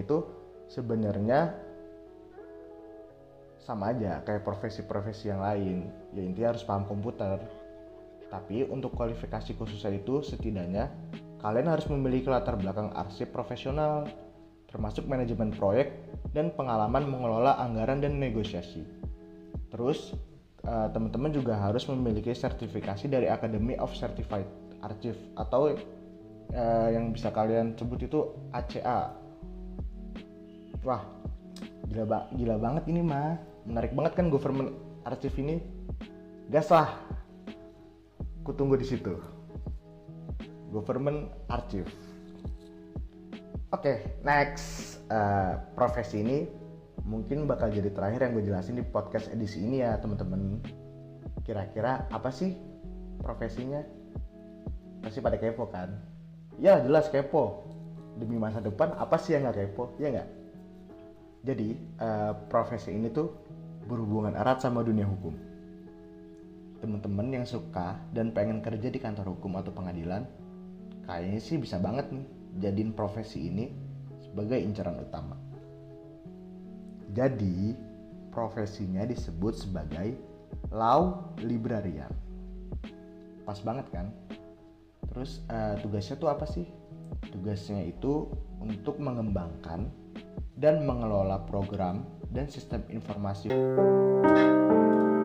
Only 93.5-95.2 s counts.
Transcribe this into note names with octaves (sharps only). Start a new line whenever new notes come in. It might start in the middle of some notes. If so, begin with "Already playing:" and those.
Already playing: C3
G3
D#4
A3